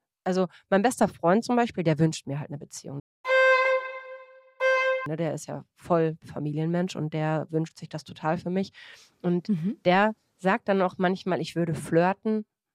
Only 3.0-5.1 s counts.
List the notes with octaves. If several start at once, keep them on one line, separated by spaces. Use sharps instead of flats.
C5
C5